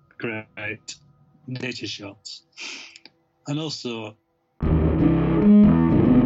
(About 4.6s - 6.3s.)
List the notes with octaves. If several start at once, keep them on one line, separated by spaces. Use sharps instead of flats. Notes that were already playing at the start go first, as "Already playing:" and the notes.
A1 D#2
C2 E3 D4
G#3
E2
G#1 F#2 A#2 D3
G#1 F2 C3 B3